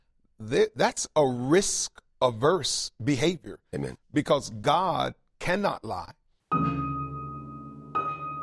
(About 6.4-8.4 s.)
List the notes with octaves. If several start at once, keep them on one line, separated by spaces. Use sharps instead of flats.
D2 C#3 E3 D#6
D#6